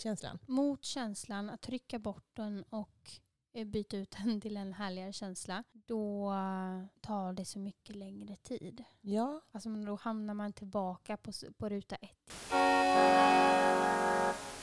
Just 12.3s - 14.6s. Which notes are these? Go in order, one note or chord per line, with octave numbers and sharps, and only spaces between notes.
C#4 F#4 A#4
F#3 G#3 A#3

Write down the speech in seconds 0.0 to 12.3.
känslan. mot känslan, att trycka bort den och byta ut den till en härligare känsla, då eh, tar det så mycket längre tid. Ja, Alltså då hamnar man tillbaka på, på ruta ett